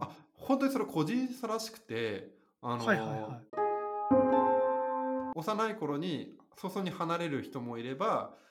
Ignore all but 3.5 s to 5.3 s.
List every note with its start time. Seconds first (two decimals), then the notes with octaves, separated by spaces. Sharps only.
3.53 G#4 D#5
4.11 C4
4.29 C5 A5